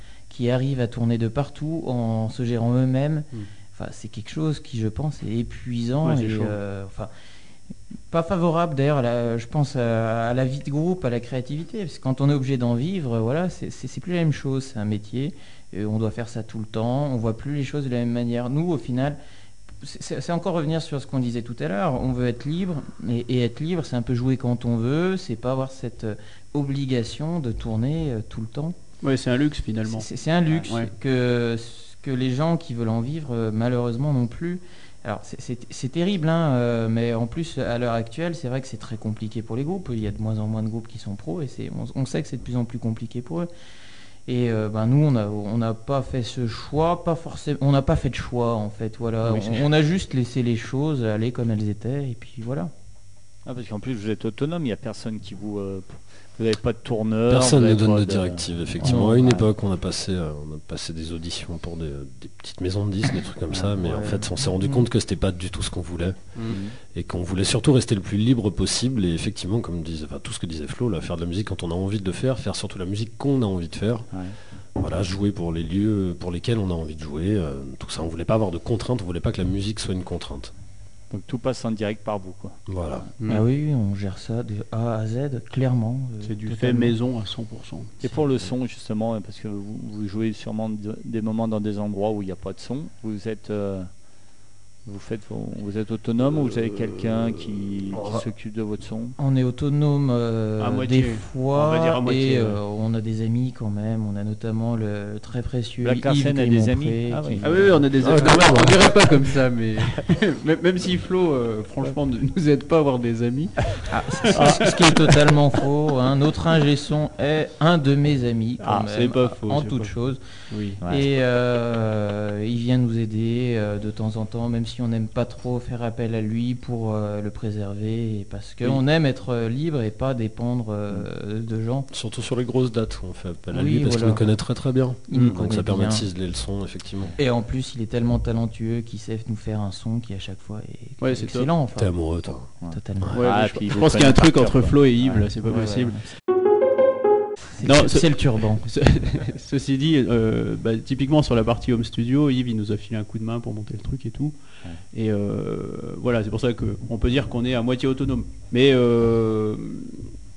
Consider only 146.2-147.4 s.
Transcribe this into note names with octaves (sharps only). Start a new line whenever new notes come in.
F#4
G#4
C5
C5
G#4